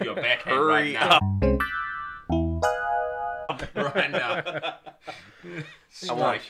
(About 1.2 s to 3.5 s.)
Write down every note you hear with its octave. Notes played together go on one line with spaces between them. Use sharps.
G2
C2 G#3 C4 C#4 C5
D6 E6 F#6 G6 A6 B6
E2 E4
B4 D#5 F5 G#5 D#6 F#6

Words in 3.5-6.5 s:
up. right now. strike